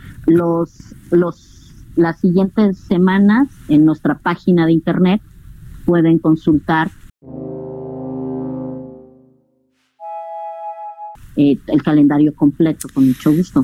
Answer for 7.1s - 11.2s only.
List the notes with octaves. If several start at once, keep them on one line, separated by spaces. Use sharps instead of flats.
D#2 C3
E5 G#5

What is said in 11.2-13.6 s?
eh, el calendario completo con mucho gusto.